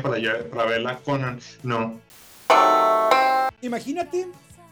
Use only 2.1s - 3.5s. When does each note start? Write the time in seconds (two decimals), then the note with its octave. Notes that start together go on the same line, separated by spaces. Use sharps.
2.50 C3 D#3 F#3 A3
3.11 C4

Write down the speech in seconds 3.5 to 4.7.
Imagínate